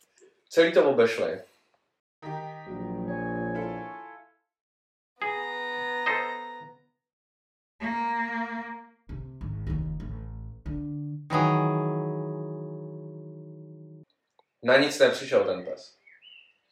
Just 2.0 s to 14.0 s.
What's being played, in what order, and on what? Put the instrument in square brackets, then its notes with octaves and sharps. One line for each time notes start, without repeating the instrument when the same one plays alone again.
[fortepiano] D#3 D#4 G4 [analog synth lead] B6
[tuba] A#1 [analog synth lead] F#3
[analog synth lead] C#5 [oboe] G#5
[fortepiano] E4 F4 A4
[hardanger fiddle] B3 A#5 [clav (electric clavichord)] G#4
[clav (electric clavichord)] A4 C5 D#5
[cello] A#3
[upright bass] C3
G#1
F1 D#2
A1
D3
[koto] D#3 E3 F#3 G#4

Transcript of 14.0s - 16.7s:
Na nic nepřišel ten pes.